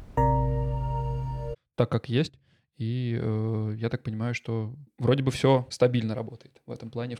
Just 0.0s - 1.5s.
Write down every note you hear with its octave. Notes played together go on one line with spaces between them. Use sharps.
A1 C3 A#4 D5 A#5